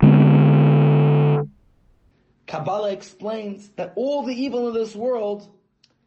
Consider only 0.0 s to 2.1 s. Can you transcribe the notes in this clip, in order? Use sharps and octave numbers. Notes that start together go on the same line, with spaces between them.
D3 G#3 B3 C4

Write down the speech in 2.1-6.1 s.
Kabbalah explains that all the evil in this world